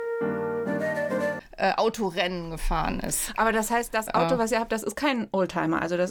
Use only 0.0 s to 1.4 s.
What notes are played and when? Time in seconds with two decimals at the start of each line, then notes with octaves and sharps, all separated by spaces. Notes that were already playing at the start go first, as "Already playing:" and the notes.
Already playing: A#4
0.21 G2 D#3 A#3 D4
0.66 G2 D#3 A#3 D4 D5
0.79 D#5
0.95 D5
1.09 G2 D#3 A#3 D4 C5
1.20 D5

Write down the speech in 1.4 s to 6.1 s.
äh, Autorennen gefahren ist. Aber das heißt, das Auto, äh, was ihr habt, das ist kein Oldtimer, also das